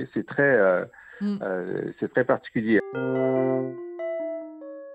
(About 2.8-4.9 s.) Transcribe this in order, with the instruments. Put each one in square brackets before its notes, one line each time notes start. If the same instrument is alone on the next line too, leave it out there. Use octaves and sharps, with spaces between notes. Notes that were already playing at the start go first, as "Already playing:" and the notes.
Already playing: [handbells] G4
[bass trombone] C3 [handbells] A#4
[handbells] E5
F4
F4
F4
E5
D#4
D#4
C#5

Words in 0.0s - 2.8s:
c'est très, euh, mm. euh, c'est très particulier.